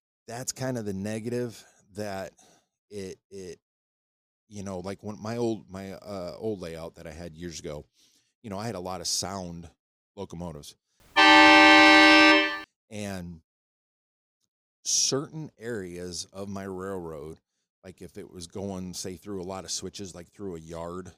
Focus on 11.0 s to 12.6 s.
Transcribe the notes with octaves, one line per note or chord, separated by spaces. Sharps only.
D#4 G4 D5 G5 A5 C6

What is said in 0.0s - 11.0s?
that's kind of the negative that it it you know like when my old my uh, old layout that I had years ago, you know I had a lot of sound locomotives,